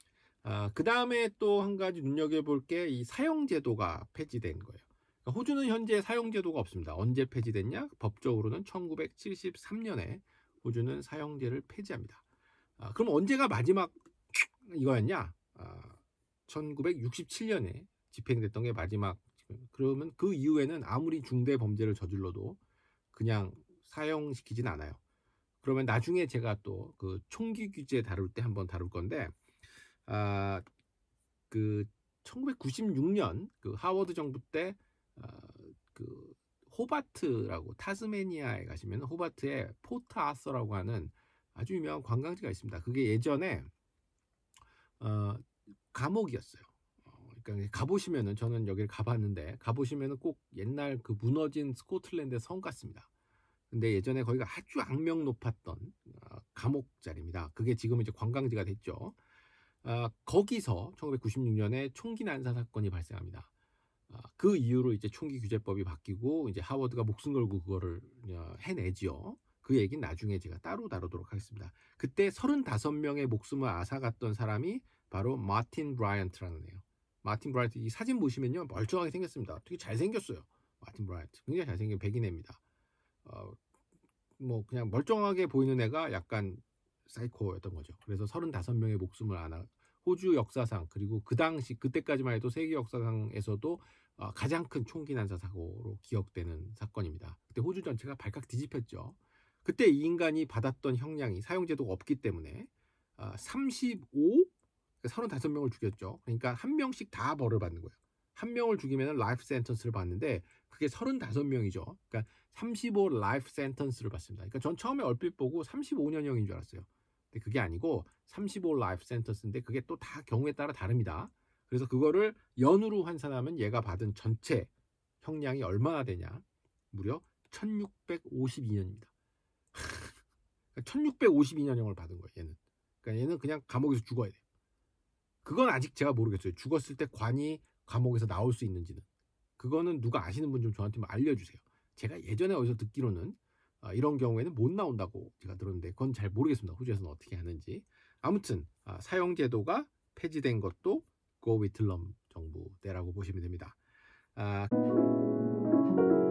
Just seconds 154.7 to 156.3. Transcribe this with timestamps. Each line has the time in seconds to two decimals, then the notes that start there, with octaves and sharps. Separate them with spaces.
154.71 A#2 B3 D#4
154.88 G#3 F#4
154.96 C#4 E4
155.05 A#2
155.21 G#3
155.38 A#2
155.55 G#3
155.65 D#4
155.72 C#3 C#4 E4
155.89 F#3
155.97 F#4 A#4
156.05 C#3 E4 G#4